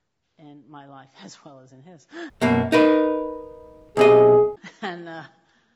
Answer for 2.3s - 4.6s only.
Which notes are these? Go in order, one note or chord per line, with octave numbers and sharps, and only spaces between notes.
F#2 B2 A#3
D#4 A#4 B4
B1 C3 G#4 D#5